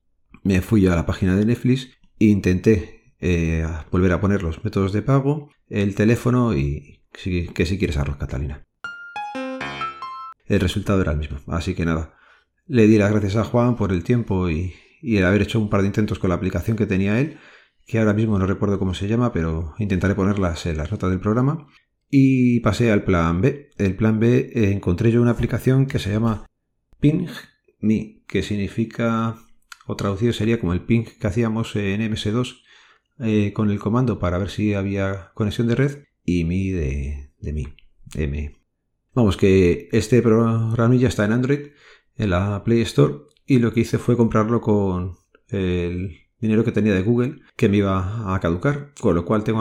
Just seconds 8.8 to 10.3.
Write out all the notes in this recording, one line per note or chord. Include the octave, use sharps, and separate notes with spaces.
F6
G#5
C4
C#2
E6
C6